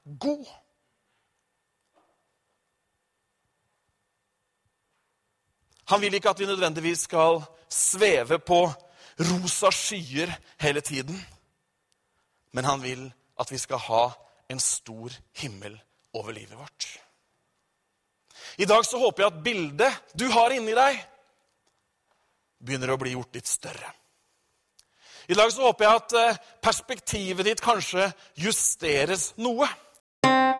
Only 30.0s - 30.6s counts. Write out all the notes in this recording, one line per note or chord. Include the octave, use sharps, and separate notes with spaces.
C4